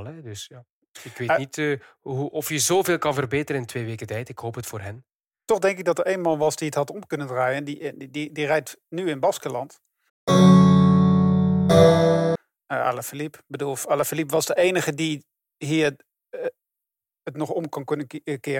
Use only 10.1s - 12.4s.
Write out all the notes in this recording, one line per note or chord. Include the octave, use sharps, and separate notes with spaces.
F#2 D3 C#4
G2 E3 D4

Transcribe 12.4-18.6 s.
Uh, Alaphilippe. Ik bedoel, Alaphilippe was de enige die hier eh, het nog om kan kunnen ke- keren.